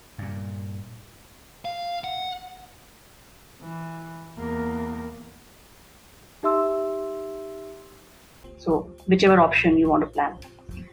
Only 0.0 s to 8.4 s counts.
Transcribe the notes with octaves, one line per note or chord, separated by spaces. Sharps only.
G2 A#2
F5
F#5
E3
E2 A#3
D#4 G4 E5 C6 E6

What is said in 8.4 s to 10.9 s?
So, whichever option you want to plan.